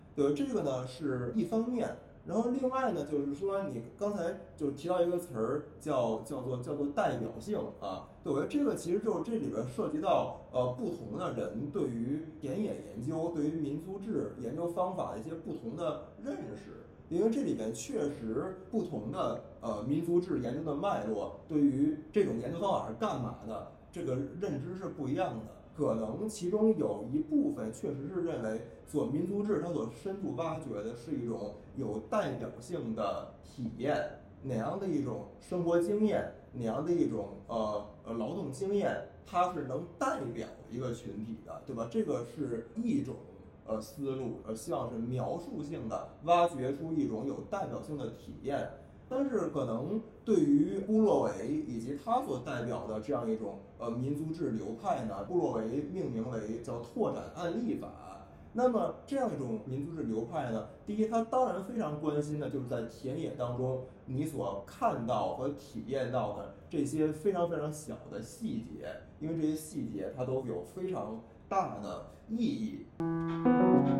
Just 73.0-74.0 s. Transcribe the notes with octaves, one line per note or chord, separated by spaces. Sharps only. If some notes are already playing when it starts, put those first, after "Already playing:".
Already playing: E3
B3
F#3
C#3